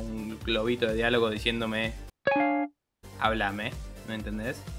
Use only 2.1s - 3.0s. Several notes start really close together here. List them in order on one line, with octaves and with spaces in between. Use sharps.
C#5 G#5 D4 F5